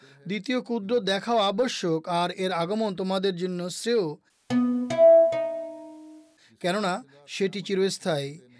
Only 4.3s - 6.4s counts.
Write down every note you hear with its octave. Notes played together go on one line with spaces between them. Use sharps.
B3
E4
D#4